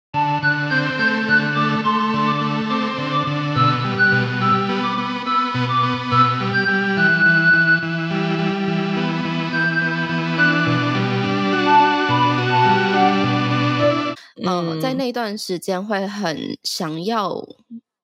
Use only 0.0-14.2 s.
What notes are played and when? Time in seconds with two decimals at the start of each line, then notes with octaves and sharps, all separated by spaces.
0.14 D3 A5
0.43 D3 F#6
0.70 C4 G6
0.99 A3 G6
1.28 D3 F#6
1.56 A3 D6
1.85 A3 C6
2.14 D3
2.27 D6
2.41 A3
2.69 C4 D6
2.98 D3
3.12 D6
3.27 D3
3.56 B2 E6
3.84 G3
3.98 F#6
4.12 B2
4.41 G3 E6
4.69 B3
4.84 D6
4.98 B3
5.26 B3 E6
5.54 B2
5.69 D6
5.83 B3
6.11 B2 E6
6.40 G3
6.54 G6
6.68 G3
6.97 E3 F#6
7.26 E3
7.54 E3
7.83 E3
8.11 G3
8.39 G3
8.68 E3
8.96 B3
9.25 E3
9.53 E3 G6
9.82 B3
10.09 E3
10.38 D4 F#6
10.67 B2
10.95 G3
11.24 D4
11.53 F#4
11.66 A5
11.80 D4
12.09 B2 B5
12.38 F#4
12.51 A5
12.66 G3
12.94 D4 F#5
13.23 B2
13.51 D4
13.80 E4 D5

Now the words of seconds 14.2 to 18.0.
嗯，在那段时间会很想要